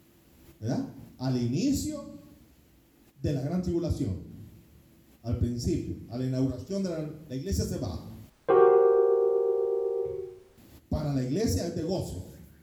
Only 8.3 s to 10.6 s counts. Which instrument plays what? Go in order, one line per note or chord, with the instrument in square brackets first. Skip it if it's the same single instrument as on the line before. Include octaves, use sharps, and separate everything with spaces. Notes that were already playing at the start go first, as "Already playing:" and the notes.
[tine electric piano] F#4 G4 A#4 C5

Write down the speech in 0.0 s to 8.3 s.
¿verdad? Al inicio de la gran tribulación, al principio, a la inauguración de la, la iglesia se va.